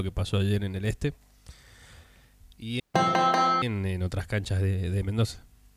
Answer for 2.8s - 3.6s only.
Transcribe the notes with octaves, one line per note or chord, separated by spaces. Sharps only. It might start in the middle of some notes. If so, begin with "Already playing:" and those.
F3 C4
C4
C4